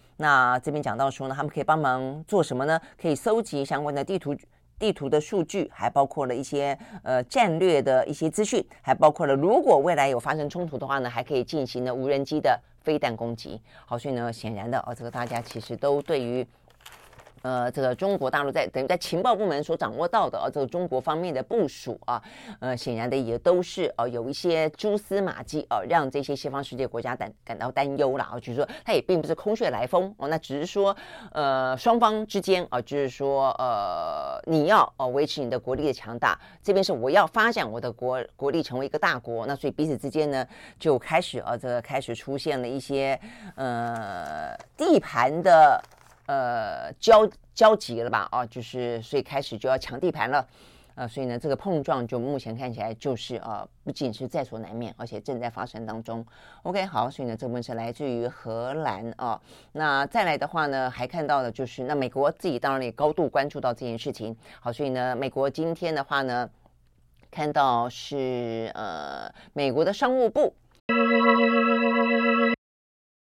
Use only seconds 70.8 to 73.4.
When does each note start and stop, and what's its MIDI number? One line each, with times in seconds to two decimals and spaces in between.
70.89 72.54 58
70.89 72.54 73
70.89 72.54 83
70.89 72.54 88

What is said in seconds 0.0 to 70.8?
那这边讲到说呢，他们可以帮忙做什么呢？可以搜集相关的地图、地图的数据，还包括了一些呃战略的一些资讯，还包括了如果未来有发生冲突的话呢，还可以进行呢无人机的飞弹攻击。好，所以呢，显然的哦，这个大家其实都对于。呃，这个中国大陆在等于在情报部门所掌握到的啊，这个中国方面的部署啊，呃，显然的也都是呃有一些蛛丝马迹啊，让这些西方世界国家感感到担忧了啊，就是说它也并不是空穴来风哦，那只是说呃双方之间啊，就是说呃你要哦维持你的国力的强大，这边是我要发展我的国国力成为一个大国，那所以彼此之间呢就开始啊这个开始出现了一些呃地盘的。呃，交交集了吧？啊，就是所以开始就要抢地盘了，呃，所以呢，这个碰撞就目前看起来就是啊，不仅是在所难免，而且正在发生当中。OK，好，所以呢，这部分是来自于荷兰啊。那再来的话呢，还看到的就是那美国自己当然也高度关注到这件事情。好，所以呢，美国今天的话呢，看到是呃，美国的商务部。